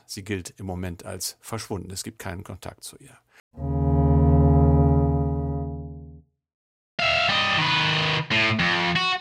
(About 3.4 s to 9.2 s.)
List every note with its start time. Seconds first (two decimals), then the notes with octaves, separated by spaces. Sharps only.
3.58 D#2 C#3
6.99 E5 F5
7.29 G3 D#5
7.57 D#3 B4
8.31 A2
8.59 F2
8.96 F#4